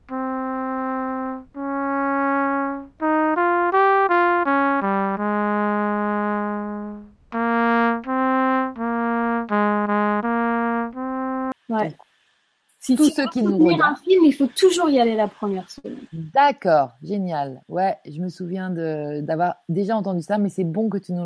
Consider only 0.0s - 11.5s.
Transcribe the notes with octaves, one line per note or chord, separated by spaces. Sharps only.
C4
C#4
D#4
F4
G4
F4
C#4
G3
G#3
A#3
C4
A#3
G#3
G#3
A#3
C4